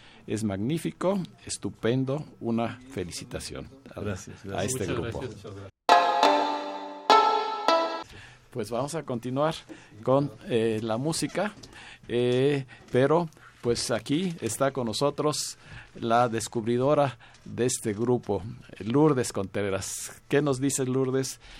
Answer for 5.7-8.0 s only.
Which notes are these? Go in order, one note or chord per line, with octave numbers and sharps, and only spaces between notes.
F3 G#4
G3 D4
G#4 A4
E4